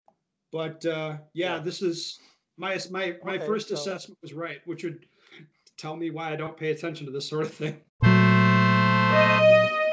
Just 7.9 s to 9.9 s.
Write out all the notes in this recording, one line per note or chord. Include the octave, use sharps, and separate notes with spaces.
A#2 F#3 A3 C5
D#5